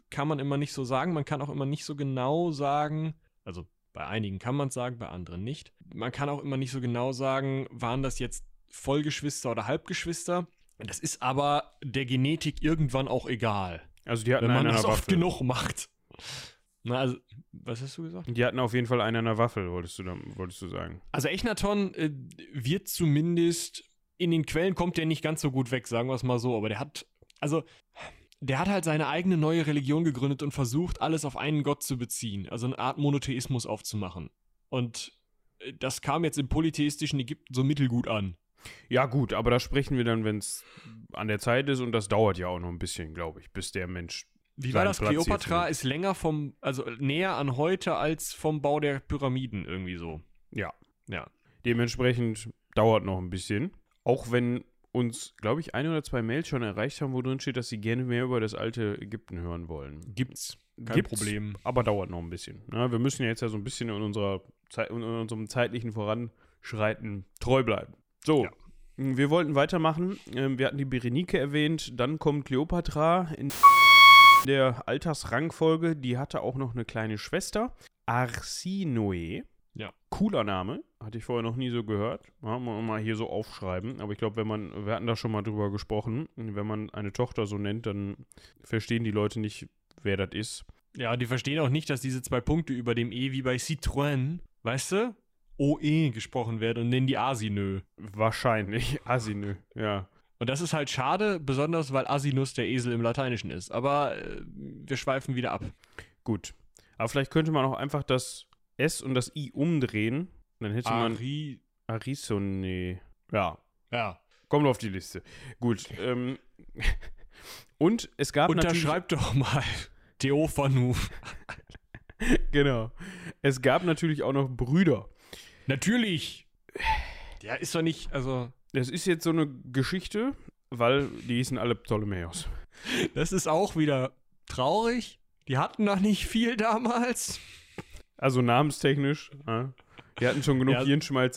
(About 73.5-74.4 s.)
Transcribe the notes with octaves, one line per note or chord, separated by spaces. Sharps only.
C#6